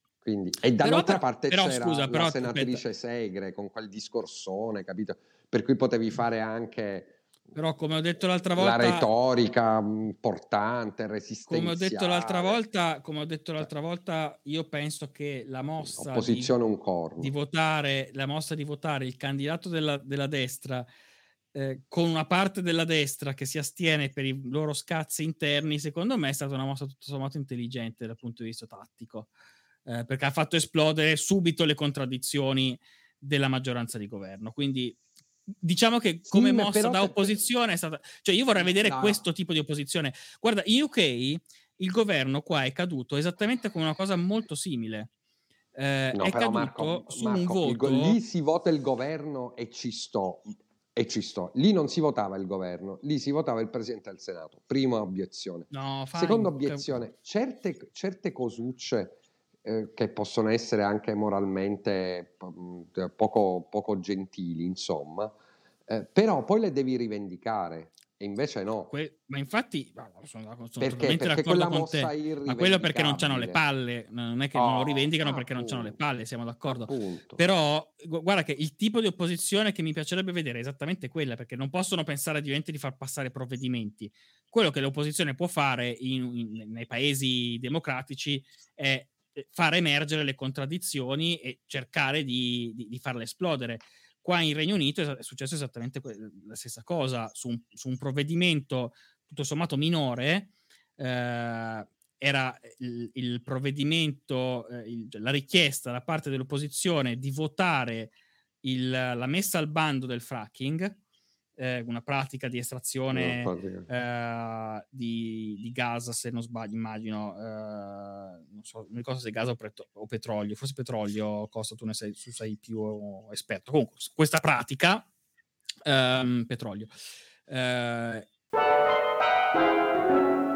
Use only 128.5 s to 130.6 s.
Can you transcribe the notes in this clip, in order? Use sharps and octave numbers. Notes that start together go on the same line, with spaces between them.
A4 B4 D5 F#5
D#5 C6
E5 F#5 G5 A#5 B5 D#6
E4 G#4 C5 F5 G5
F#4
C#4 E5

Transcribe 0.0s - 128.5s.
Quindi, e dall'altra Però- parte però c'era scusa, però la senatrice Segre con quel discorsone, capito? Per cui potevi fare anche però come ho detto l'altra la volta retorica mm, importante, resistenziale. come ho detto l'altra volta come ho detto l'altra volta io penso che la mossa di- di votare la mossa di votare il candidato della, della destra eh, con una parte della destra che si astiene per i loro scazzi interni, secondo me è stata una mossa tutto sommato intelligente dal punto di vista tattico, eh, perché ha fatto esplodere subito le contraddizioni della maggioranza di governo. Quindi diciamo che come ma mossa da opposizione è stata... Cioè io vorrei vedere No. questo tipo di opposizione. Guarda, in UK il governo qua è caduto esattamente come una cosa molto simile. Eh, No, è però caduto Marco, su un Marco, il voto... go- lì si vota il governo e ci sto. E ci sto. Lì non si votava il governo, lì si votava il presidente del Senato. Prima obiezione. No, Seconda obiezione, certe, certe cosucce eh, che possono essere anche moralmente poco, poco gentili, insomma, eh, però poi le devi rivendicare. E invece no. Que- ma infatti sono, sono Perché? totalmente Perché d'accordo quella con mossa te. Ma quello perché non hanno le palle, non è che non lo Oh, rivendicano perché non hanno le appunto. palle, siamo d'accordo. Appunto. Però gu- guarda che il tipo di opposizione che mi piacerebbe vedere è esattamente quella, perché non possono pensare di di far passare provvedimenti. Quello che l'opposizione può fare in- in- nei paesi democratici è far emergere le contraddizioni e cercare di, di- di farle esplodere. Qua in Regno Unito è successo esattamente la stessa cosa, su un, su un provvedimento tutto sommato minore, eh, era il, il provvedimento, eh, il- la richiesta da parte dell'opposizione di votare il- la messa al bando del fracking, eh, una pratica di estrazione pratica. eh, di, di gas, se non sbaglio, immagino, eh, non so, non ricordo se gas o, pretro- o petrolio, forse petrolio, Costa, tu ne sei, tu sei più esperto. Comunque, questa pratica, ehm, petrolio, eh,